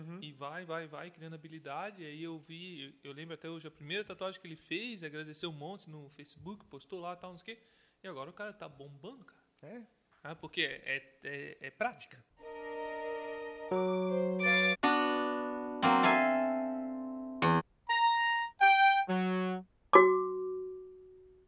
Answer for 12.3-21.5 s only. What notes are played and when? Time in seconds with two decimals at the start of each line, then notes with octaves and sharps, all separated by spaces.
12.43 D4 A#4 D#5
13.71 F#3 D6
14.09 C5
14.41 B4 C#5 F5 D6 A6
14.83 B3 D4 F#4
15.83 F#3 A#3 C4
16.03 A4 E5 F5 G#5
17.42 E2
17.88 A#5
18.61 G5
19.09 F#3
19.93 F#4 D6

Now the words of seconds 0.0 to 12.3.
E vai, vai, vai, criando habilidade. Aí eu vi, eu, eu lembro até hoje, a primeira tatuagem que ele fez, agradeceu um monte no Facebook, postou lá, tal, não sei o quê. E agora o cara tá bombando, cara. É. Ah, porque é, é, é, é prática.